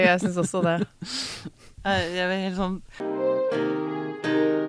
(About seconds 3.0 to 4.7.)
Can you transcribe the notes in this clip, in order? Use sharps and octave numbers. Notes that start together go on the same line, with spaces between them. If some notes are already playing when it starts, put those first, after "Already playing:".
Already playing: C3 G3 A#3 D#4
C5
C3 D#3 A#3 A#4
G#4
C3 D#3 G#3 D#4 A#4